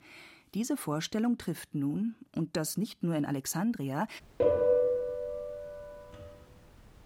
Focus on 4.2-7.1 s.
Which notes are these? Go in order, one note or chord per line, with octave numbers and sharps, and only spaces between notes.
B4 D5